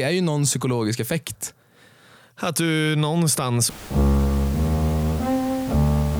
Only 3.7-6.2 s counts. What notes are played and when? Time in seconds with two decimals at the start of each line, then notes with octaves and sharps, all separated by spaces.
3.92 C#2
4.52 D#2
5.23 C4
5.69 D2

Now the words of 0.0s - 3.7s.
är ju någon psykologisk effekt Att du någonstans